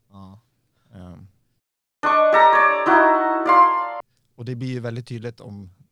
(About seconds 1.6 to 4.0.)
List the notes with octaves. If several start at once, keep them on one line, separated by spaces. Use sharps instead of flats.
D4 D#5 C#6
G4 A4 A#5
C#5 D5
D#4 E4 F#4
D5 F5 C6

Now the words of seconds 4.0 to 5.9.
och det blir ju väldigt tydligt om